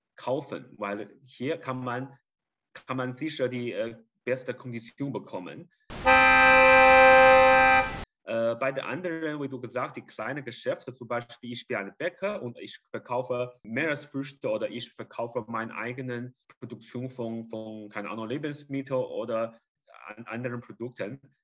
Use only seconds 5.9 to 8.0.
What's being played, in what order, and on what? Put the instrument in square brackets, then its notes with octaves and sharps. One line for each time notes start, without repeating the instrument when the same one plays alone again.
[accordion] C4 C5 G5 A5 B5 D#6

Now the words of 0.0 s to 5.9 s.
kaufen, weil hier kann man, kann man sicher die äh, beste Kondition bekommen.